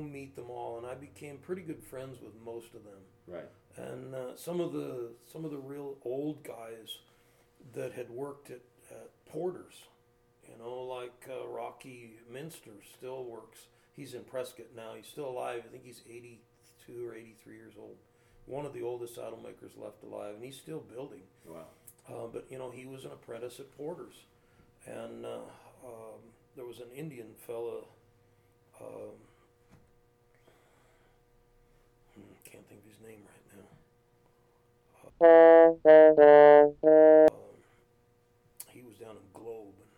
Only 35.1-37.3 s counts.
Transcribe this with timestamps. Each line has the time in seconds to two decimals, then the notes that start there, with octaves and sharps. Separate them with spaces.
35.21 E3
35.85 D#3
36.18 D3
36.83 D#3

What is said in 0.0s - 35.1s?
meet them all, and I became pretty good friends with most of them. Right. And uh, some of the some of the real old guys that had worked at, at Porter's, you know, like uh, Rocky Minster still works. He's in Prescott now. He's still alive. I think he's 82 or 83 years old. One of the oldest saddle makers left alive, and he's still building. Wow. Uh, but you know, he was an apprentice at Porter's, and uh, um, there was an Indian fella. Um, can't think of his name right now.